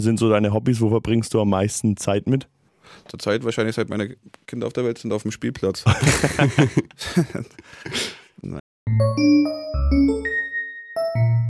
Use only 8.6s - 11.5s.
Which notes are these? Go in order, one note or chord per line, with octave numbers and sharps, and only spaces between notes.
A2
C#5
D4
D#5
C#2
C#4
A4
A#6
E5
A#2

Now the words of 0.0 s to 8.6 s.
sind so deine Hobbys? Wo verbringst du am meisten Zeit mit? Zurzeit wahrscheinlich seit meine Kinder auf der Welt sind auf dem Spielplatz. naja.